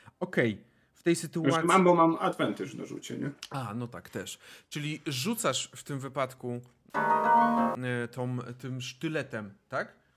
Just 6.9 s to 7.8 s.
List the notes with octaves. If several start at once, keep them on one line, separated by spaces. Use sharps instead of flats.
D#3 G3 A3 B4
A#4 D#5
A#3 B4
C6 C#6
A#2 C4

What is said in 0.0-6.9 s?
Okej, okay. w tej sytuacji. Już mam, bo mam advantage na rzucie, nie? A, no tak, też. Czyli rzucasz w tym wypadku